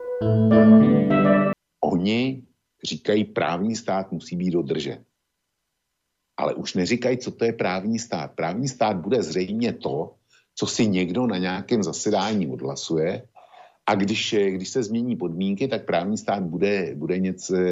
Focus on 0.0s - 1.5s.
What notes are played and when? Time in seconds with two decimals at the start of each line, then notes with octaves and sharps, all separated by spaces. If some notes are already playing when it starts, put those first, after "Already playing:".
Already playing: B4
0.21 A2 A3 E4
0.51 A2 A3 E4 D5
0.80 D3 G3 B3
1.10 D3 G3 B3 E5
1.25 D5